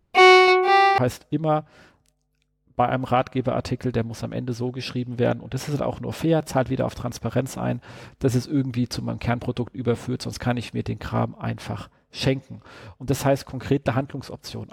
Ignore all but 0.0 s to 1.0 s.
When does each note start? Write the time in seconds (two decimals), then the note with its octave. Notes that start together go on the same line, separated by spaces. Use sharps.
0.16 F#4
0.65 G4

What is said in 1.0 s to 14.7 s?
heißt immer, bei einem Ratgeberartikel, der muss am Ende so geschrieben werden. Und das ist auch nur fair, zahlt wieder auf Transparenz ein, dass es irgendwie zu meinem Kernprodukt überführt, sonst kann ich mir den Kram einfach schenken. Und das heißt konkrete Handlungsoption.